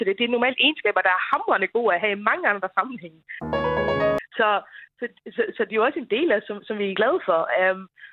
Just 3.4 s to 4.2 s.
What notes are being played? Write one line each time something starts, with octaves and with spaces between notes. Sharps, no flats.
D#2
C#5
D#2
B4
G#3 C#5
C#5
C#3
D#5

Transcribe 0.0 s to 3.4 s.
det, det er normalt egenskaber, der er hamrende gode at have i mange andre sammenhænge.